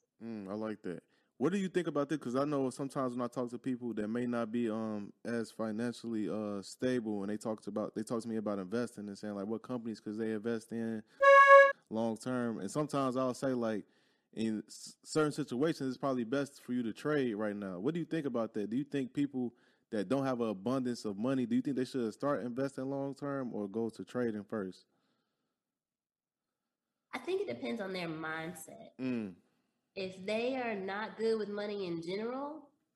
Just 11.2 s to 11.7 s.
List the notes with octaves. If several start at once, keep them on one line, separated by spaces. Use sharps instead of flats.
C#5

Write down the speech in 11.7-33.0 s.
long term, and sometimes I'll say like in certain situations it's probably best for you to trade right now. What do you think about that? Do you think people that don't have an abundance of money, do you think they should start investing long term or go to trading first? I think it depends on their mindset. Mm, If they are not good with money in general,